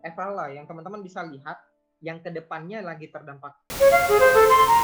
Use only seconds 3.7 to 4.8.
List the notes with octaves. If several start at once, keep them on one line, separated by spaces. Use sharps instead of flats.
C#5
F5
G#4
C5
A4
C6
A#5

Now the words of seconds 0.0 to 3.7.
eval lah yang teman-teman bisa lihat yang ke depannya lagi terdampak